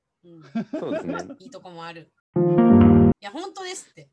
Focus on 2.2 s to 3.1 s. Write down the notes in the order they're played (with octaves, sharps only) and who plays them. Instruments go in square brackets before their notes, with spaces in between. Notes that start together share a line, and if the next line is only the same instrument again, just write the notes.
[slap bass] D#3 [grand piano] F3
[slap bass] A#3
[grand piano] G2
[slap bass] D#2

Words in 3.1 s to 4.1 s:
いや、本当ですって。